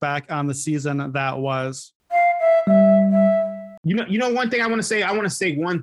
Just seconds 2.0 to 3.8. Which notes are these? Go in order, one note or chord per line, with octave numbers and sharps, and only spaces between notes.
F5
E5
G3 E5
E5